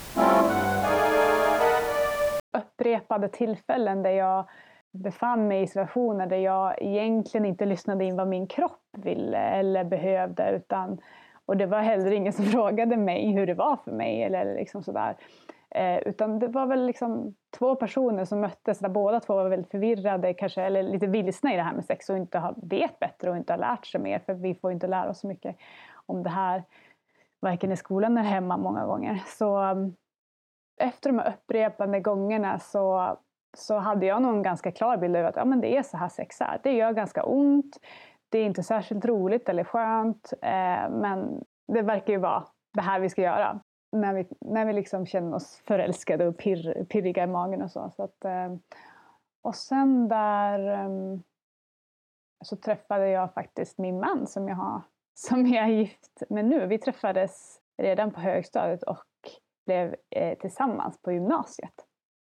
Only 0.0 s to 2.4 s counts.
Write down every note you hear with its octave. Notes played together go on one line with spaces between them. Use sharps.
G3 A3 C4 C#4 E4 F4
G2 F#5
A3 D#4 G#4 D5 F5 G#5
A#4 D#5 F#5 A5 B5
D5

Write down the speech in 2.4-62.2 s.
upprepade tillfällen där jag befann mig i situationer där jag egentligen inte lyssnade in vad min kropp ville eller behövde. Utan, och det var heller ingen som frågade mig hur det var för mig. Eller liksom sådär. Eh, utan det var väl liksom två personer som möttes där båda två var väldigt förvirrade kanske, eller lite vilsna i det här med sex och inte har, vet bättre och inte har lärt sig mer. För vi får inte lära oss så mycket om det här, varken i skolan eller hemma många gånger. Så um, efter de här upprepade gångerna så, så hade jag nog en ganska klar bild av att ja, men det är så här sex är. Det gör ganska ont. Det är inte särskilt roligt eller skönt. Eh, men det verkar ju vara det här vi ska göra när vi, när vi liksom känner oss förälskade och pirr, pirriga i magen och så. så att, eh, och sen där eh, så träffade jag faktiskt min man som jag, har, som jag är gift med nu. Vi träffades redan på högstadiet och blev eh, tillsammans på gymnasiet.